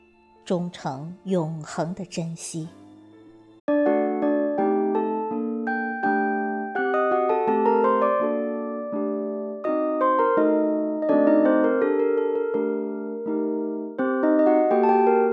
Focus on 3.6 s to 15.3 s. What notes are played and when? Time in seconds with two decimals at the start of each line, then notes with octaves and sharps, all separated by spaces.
3.68 D4 D5
3.86 A3 D4 F#4 A4 F#5
4.22 D4 D5
4.58 A3 C4 D#4 G4 G5
4.95 A4 A5
5.31 A#3 D4 A4
5.67 G5 G6
6.03 A3 D4 G4 G5 G6
6.75 C4 G4 F#5 F#6
6.94 D#5 D#6
7.11 F#4 F#5
7.29 A4 A5
7.47 A3 C4 G4 A4 A5
7.66 A#4 A#5
7.84 C5 C6
8.02 D5 D6
8.20 A#3 D4 F#4 A4
8.92 A3 D4 G4
9.64 C4 D#4 F#4 D#5 D#6
10.01 C5 C6
10.19 A#4 A#5
10.37 A3 D#4 F#4 A4 D#5
11.02 D#5
11.09 A3 C4 D4 F#4 A4 D5
11.27 D#4 D#5
11.45 C4 C5
11.64 A#4
11.81 D4 G4 A4
12.00 A#4
12.18 A4
12.35 A#4
12.54 A3 D4 G4 A#4
13.26 A3 D#4 G4
13.99 C4 G4 C5
14.23 D#4 D#5
14.39 D#5
14.46 F#4 F#5
14.71 A#3 F#4 G4 A4 G5
14.83 A5
14.89 G4 G5
15.07 A#4